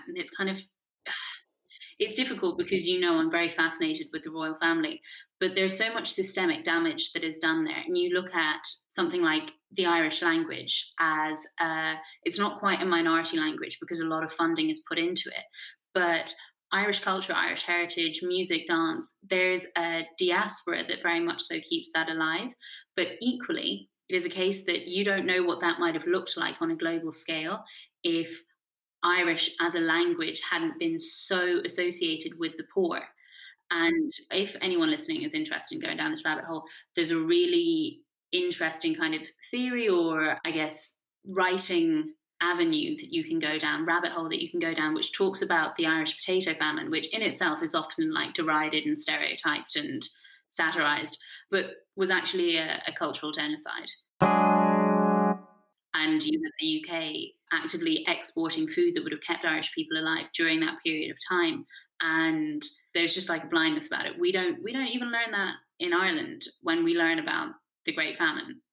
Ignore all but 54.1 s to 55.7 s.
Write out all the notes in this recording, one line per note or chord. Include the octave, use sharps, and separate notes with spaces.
F#3 G#3 D4 G#4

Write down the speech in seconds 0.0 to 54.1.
And it's kind of it's difficult because you know I'm very fascinated with the royal family, but there's so much systemic damage that is done there. And you look at something like the Irish language as uh, it's not quite a minority language because a lot of funding is put into it, but Irish culture, Irish heritage, music, dance, there's a diaspora that very much so keeps that alive. But equally, it is a case that you don't know what that might have looked like on a global scale if Irish as a language hadn't been so associated with the poor. And if anyone listening is interested in going down this rabbit hole, there's a really interesting kind of theory or, I guess, writing avenue that you can go down, rabbit hole that you can go down, which talks about the Irish potato famine, which in itself is often like derided and stereotyped and satirized, but was actually a, a cultural genocide.